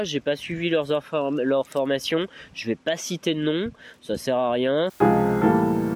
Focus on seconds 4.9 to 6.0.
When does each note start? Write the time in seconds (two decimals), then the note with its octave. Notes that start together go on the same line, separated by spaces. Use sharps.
5.00 C#2 C3 F3 G#3 G#4
5.42 A2 E3 G3 A#3 A4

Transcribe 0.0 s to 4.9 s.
J'ai pas suivi leurs leur formation. Je vais pas citer de nom. Ça sert à rien.